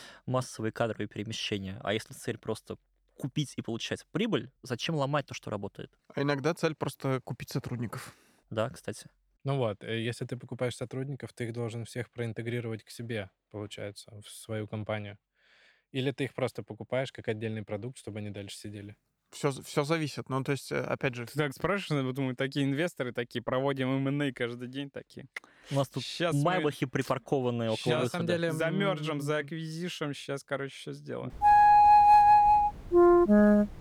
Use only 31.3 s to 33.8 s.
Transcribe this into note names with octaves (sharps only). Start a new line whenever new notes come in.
G#5
F4
G#3